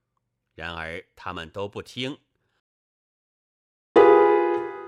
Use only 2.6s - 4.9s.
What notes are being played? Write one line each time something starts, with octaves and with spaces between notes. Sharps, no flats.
F4 G4 G#4 B4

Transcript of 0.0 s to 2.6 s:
然而他们都不听。